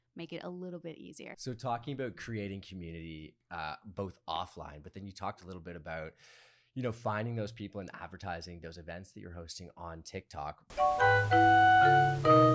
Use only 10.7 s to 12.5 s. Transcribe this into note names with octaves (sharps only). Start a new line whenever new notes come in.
D5 F#5 C#6
G#2 B4 G5 G6
E4 B4 F#5
C#3 F4 A4
B2 D#4 A#4 D#5